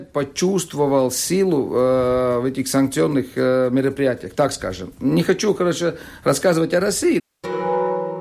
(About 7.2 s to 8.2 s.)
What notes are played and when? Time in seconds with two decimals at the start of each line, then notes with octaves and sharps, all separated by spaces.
7.44 E3 F#3 A#4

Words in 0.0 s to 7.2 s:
почувствовал силу э, в этих санкционных э, мероприятиях, так скажем. Не хочу, короче, рассказывать о России,